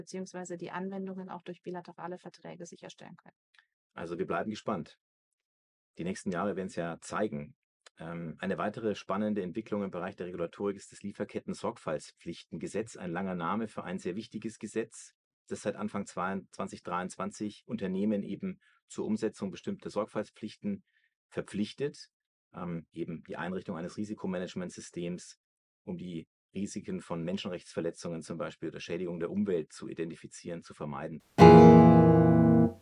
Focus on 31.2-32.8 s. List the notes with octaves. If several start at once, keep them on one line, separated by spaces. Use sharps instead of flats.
F2 A#2 E3 A#3 G#4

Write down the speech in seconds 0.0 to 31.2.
beziehungsweise die Anwendungen auch durch bilaterale Verträge sicherstellen können. Also wir bleiben gespannt. Die nächsten Jahre werden es ja zeigen, ähm, eine weitere spannende Entwicklung im Bereich der Regulatorik ist das Lieferketten-Sorgfaltspflichtengesetz, ein langer Name für ein sehr wichtiges Gesetz, das seit Anfang 2023 Unternehmen eben zur Umsetzung bestimmter Sorgfaltspflichten verpflichtet, ähm, eben die Einrichtung eines Risikomanagementsystems, um die Risiken von Menschenrechtsverletzungen zum Beispiel oder Schädigung der Umwelt zu identifizieren, zu vermeiden,